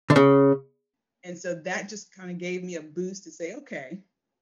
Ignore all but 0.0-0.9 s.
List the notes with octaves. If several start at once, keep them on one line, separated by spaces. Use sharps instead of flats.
D3
C#3